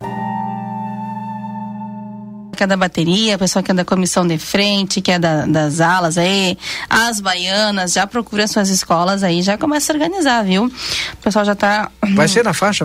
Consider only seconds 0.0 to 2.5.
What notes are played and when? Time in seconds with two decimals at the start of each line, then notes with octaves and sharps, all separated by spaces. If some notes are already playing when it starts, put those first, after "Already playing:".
0.01 B2 F#3 G#3 G4 A5 A#5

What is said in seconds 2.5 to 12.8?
que é da bateria, o pessoal que é da comissão de frente, que é da- das alas aí, as baianas, já procura suas escolas aí, já começa a organizar, viu? O pessoal já tá... Vai ser na faixa